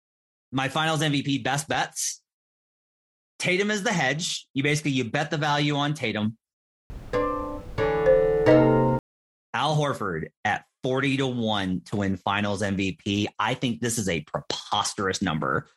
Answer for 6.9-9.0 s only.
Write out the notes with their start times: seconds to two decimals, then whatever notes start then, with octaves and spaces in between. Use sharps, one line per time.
7.13 C4 D4 B4
7.78 D3 E3 C#5
8.06 C5
8.46 C3 A#3 D#4 A4 B4 D#5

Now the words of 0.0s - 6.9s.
my finals MVP best bets. Tatum is the hedge. You basically you bet the value on Tatum.